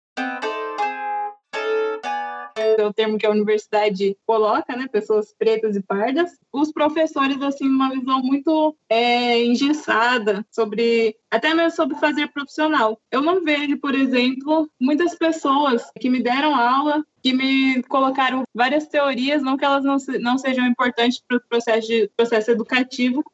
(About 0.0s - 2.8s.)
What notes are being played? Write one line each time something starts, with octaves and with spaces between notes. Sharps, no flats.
B3 C4 B4 D#5
D#4 A4 C5 D5
C4 G#4
C#4 D#4 A4
B3 D5 G#5
A3 A#5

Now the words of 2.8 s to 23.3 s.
é o termo que a universidade coloca, né, pessoas pretas e pardas. Os professores, assim, uma visão muito é, engessada sobre, até mesmo sobre fazer profissional. Eu não vejo, por exemplo, muitas pessoas que me deram aula que me colocaram várias teorias, não que elas não, se, não sejam importantes para o processo, de, processo educativo,